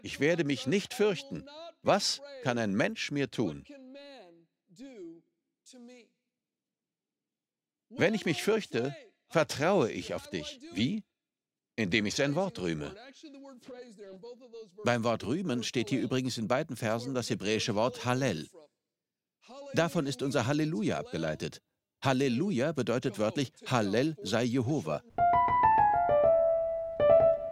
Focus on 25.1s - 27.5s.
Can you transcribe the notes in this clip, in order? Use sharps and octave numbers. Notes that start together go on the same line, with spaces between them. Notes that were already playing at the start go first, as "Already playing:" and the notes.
F5
B5
B5
A5
G#5
F5
D5
E5
D5
E5
E5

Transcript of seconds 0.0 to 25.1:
Ich werde mich nicht fürchten. Was kann ein Mensch mir tun? Wenn ich mich fürchte, vertraue ich auf dich. Wie? Indem ich sein Wort rühme. Beim Wort rühmen steht hier übrigens in beiden Versen das hebräische Wort Hallel. Davon ist unser Halleluja abgeleitet. Halleluja bedeutet wörtlich Hallel sei Jehova.